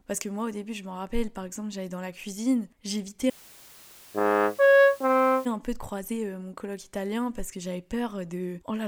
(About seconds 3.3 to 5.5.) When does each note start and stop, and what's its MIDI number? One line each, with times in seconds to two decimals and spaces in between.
4.16 4.47 44
4.60 4.89 73
5.01 5.38 60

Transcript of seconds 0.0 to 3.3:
Parce que moi au début je m'en rappelle, par exemple j'allais dans la cuisine, j'évitais